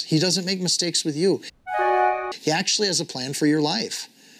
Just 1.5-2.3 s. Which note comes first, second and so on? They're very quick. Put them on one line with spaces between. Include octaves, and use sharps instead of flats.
F#5 G#5 D#5 F#4 D5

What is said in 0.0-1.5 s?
He doesn't make mistakes with you.